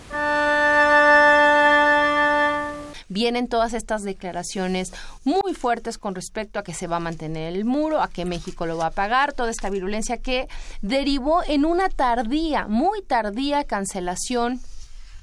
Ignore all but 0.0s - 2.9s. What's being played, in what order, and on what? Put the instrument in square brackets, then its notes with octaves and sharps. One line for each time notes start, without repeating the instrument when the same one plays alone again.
[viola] D4 A5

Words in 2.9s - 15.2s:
vienen todas estas declaraciones muy fuertes con respecto a que se va a mantener el muro, a que México lo va a pagar, toda esta virulencia que derivó en una tardía, muy tardía cancelación